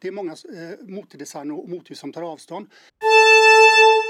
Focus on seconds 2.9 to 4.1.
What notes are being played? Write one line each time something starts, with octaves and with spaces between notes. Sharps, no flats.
A4 A5